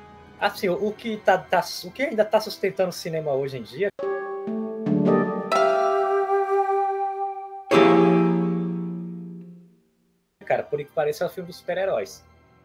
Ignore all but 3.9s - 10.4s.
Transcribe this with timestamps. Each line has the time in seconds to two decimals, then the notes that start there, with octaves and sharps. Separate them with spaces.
3.99 G4 C#5
4.47 A3
4.86 D3 F#3 G#3 A3 D4
5.05 G3 A#3 G4 A4 D5 D#5
5.52 G4 E5 F5 G5
7.71 F3 A#3 E4 G4 G#4 C#5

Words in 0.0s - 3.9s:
Assim, o que, tá, tá, o que ainda tá sustentando o cinema hoje em dia,